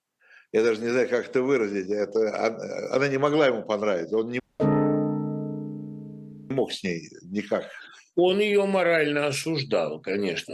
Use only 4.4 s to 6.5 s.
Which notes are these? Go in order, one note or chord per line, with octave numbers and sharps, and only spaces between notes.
D3 G#3 C4 A4 A#4 D#5